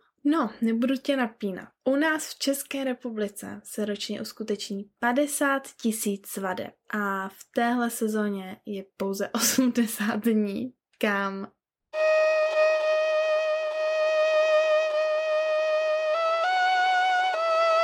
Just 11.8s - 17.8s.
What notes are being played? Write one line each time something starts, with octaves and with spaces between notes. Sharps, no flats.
D#5
D#5
D#5
D#5
D#5
E5
F#5
E5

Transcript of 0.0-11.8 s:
No, nebudu tě napínat. U nás v České republice se ročně uskuteční 50 tisíc svadeb a v téhle sezóně je pouze 80 dní, kam